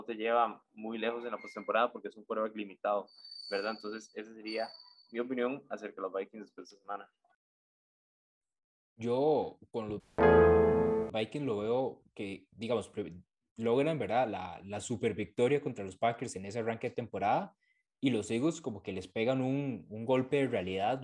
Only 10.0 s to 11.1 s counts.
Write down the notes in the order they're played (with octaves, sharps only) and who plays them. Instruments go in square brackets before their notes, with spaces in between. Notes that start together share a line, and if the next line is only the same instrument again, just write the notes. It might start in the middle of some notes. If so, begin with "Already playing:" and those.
[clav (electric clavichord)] E2 F3 G#4 [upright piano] A3